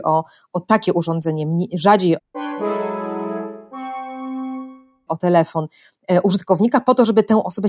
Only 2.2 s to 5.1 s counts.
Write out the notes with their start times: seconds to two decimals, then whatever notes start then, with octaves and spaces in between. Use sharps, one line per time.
2.34 D4 B4 C#5 G5 C6
2.57 F#3 G#3 E4 G#4 A4
3.71 C4 C#6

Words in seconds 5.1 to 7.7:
o telefon. e, użytkownika, po to, żeby tę osobę